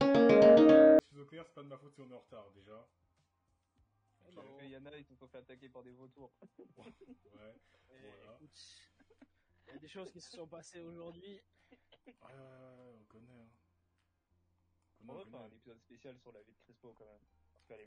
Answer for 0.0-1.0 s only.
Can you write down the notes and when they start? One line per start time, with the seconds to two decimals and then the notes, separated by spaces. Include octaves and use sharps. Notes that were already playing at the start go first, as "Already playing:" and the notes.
0.01 C#4
0.14 A#3
0.29 G#3
0.42 A#3
0.57 D#4
0.69 C#4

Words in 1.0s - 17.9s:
les choses au clair, c'est pas de ma faute si on est en retard, déjà. Ok, Bah, Il y en a, ils se sont fait attaquer par des vautours. Ouais. Eh, Voilà. écoute, il y a des choses qui se sont passées aujourd'hui. Ouais, ouais, ouais, on connaît. Hein. On connaît, On on va faire un connaît. épisode spécial sur la vie de Crespo quand même. Parce qu'elle est